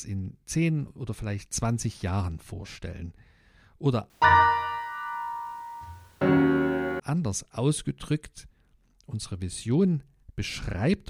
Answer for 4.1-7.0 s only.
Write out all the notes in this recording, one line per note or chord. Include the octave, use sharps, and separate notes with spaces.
A#5 B5 D6 F#6 A6 A#6
D#2 F#3 C#4